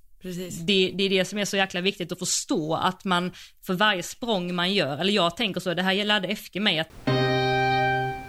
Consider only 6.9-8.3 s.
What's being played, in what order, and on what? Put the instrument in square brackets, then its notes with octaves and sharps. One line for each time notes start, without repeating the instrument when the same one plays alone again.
[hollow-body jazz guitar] C3 [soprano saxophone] D#5 [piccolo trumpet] G5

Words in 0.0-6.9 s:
Precis. Det, det är det som är så jäkla viktigt att förstå att man för varje språng man gör, eller jag tänker så, det här lärde FG mig att